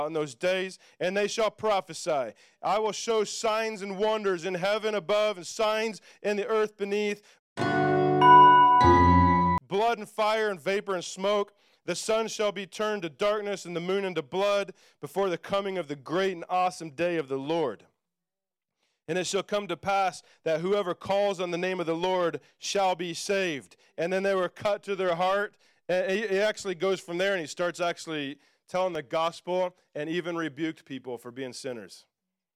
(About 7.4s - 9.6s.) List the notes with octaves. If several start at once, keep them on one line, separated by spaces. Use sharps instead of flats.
G2 D3 F#4
F#5 B5
F2 C#4 B6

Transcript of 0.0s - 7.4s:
in those days, and they shall prophesy. I will show signs and wonders in heaven above, and signs in the earth beneath